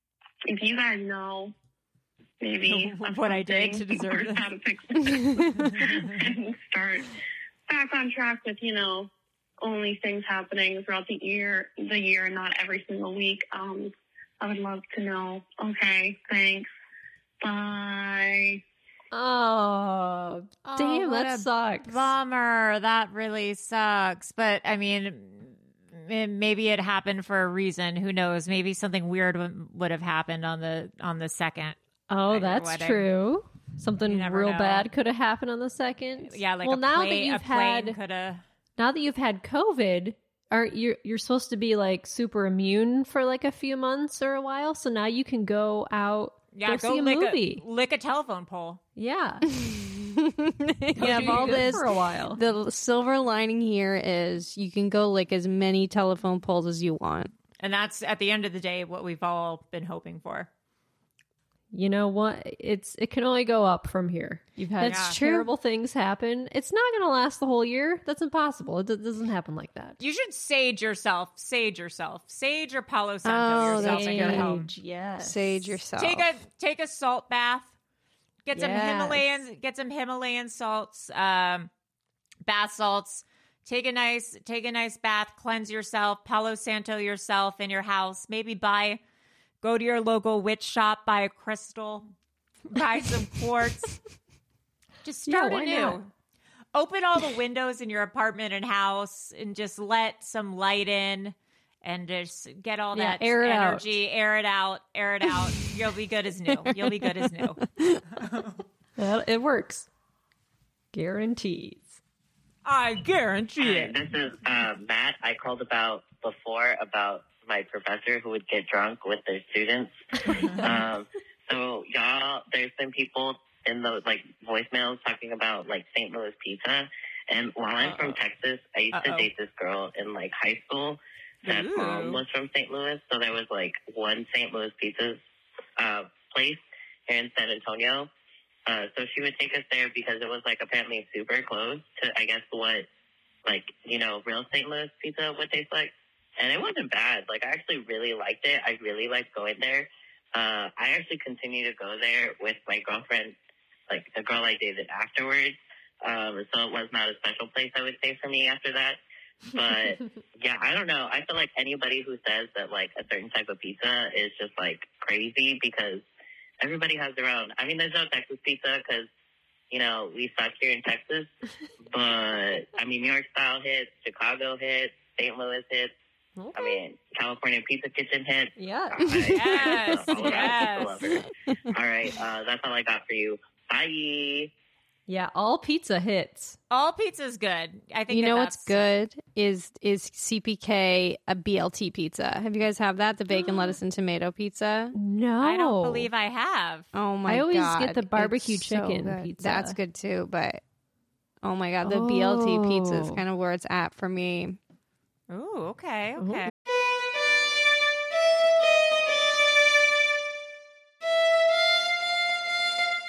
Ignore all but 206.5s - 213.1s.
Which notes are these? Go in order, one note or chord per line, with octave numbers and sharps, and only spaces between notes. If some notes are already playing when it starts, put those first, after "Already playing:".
B4
D5
E5
D#5
D5
E5
F5
F5
F5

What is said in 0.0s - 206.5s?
if you guys know, maybe What I did to deserve this. how to fix it and start back on track with you know only things happening throughout the year, the year, and not every single week. Um, I would love to know. Okay, thanks. Bye. Oh, Oh, damn, that sucks. Bummer. That really sucks. But I mean, maybe it happened for a reason. Who knows? Maybe something weird w- would have happened on the on the second. Oh, that's wedding. true. Something real know. bad could have happened on the second. Yeah, like well, a now plane, that you've had could have. now that you've had COVID, aren't you? You're supposed to be like super immune for like a few months or a while. So now you can go out. Yeah, go, see a lick movie. a lick a telephone pole. yeah, you have all this for a while. The silver lining here is you can go lick as many telephone poles as you want. And that's at the end of the day what we've all been hoping for. You know what? It's it can only go up from here. You've had That's true. terrible things happen. It's not going to last the whole year. That's impossible. It do- doesn't happen like that. You should sage yourself. Sage yourself. Sage or Palo Santo Oh, yourself that's in your good. home. Yes. Sage yourself. Take a take a salt bath. Get some Yes. Himalayan get some Himalayan salts, um, bath salts. Take a nice take a nice bath. Cleanse yourself. Palo Santo yourself in your house. Maybe buy go to your local witch shop. Buy a crystal. Buy some quartz. Just start why anew. not? Open all the windows in your apartment and house, and just let some light in. And just get all Yeah, that air it out. energy, air it out, air it out. You'll be good as new. You'll be good as new. Well, it works. Guarantees. I guarantee Hi, this is uh, Matt. I called about before about my professor who would get drunk with their students. um, so y'all, there's been people in the like voicemails talking about like St. Louis pizza. And while I'm from Texas, I used Uh-oh. to date this girl in like high school. That Ooh. mom was from St. Louis, so there was like one St. Louis pizza uh, place here in San Antonio. Uh, so she would take us there because it was like apparently super close to, I guess, what like, you know, real St. Louis pizza would taste like. And it wasn't bad. Like, I actually really liked it. I really liked going there. Uh, I actually continue to go there with my girlfriend, like the girl I dated afterwards. Um, so it was not a special place, I would say, for me after that. But yeah, I don't know. I feel like anybody who says that like a certain type of pizza is just like crazy because everybody has their own. I mean, there's no Texas pizza because you know we suck here in Texas, but I mean, New York style hits, Chicago hits, St. Louis hits. I mean, California Pizza Kitchen hits. Yeah. Yes, I'm a yes. All right, uh, that's all I got for you. Bye. Yeah, all pizza hits. All pizza's good. I think You that know what's good is is CPK a BLT pizza. Have you guys have that? The bacon, lettuce, and tomato pizza. No. I don't believe I have. Oh my god! I always get the barbecue It's chicken good. pizza. That's good too, but oh my god, the BLT pizza is Oh. kind of where it's at for me. Ooh, okay, okay.